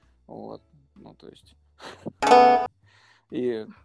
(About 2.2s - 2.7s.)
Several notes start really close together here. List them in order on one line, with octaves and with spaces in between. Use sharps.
C#3 A3 B3